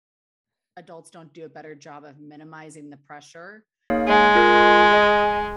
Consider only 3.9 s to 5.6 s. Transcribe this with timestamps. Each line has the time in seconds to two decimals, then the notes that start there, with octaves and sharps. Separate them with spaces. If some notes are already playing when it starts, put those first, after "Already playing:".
Already playing: A#3 D#4 G#4 C#5 F5
4.07 G#3
4.35 F4 A#4 D#5
4.91 G#4 D#5 G#5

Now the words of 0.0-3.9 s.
adults don't do a better job of minimizing the pressure